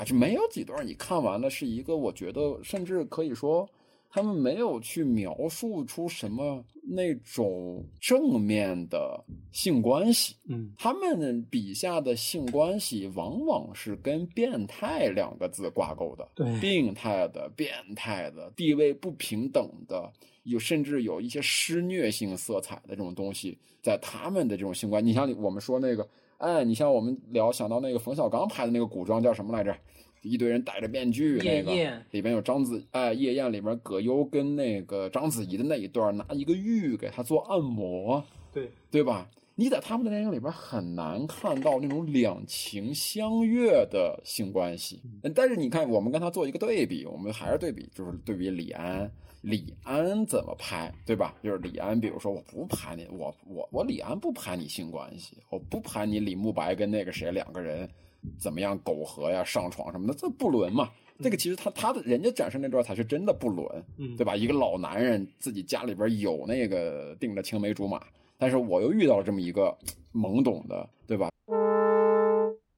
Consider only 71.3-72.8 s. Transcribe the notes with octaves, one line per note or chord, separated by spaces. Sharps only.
G#3 A4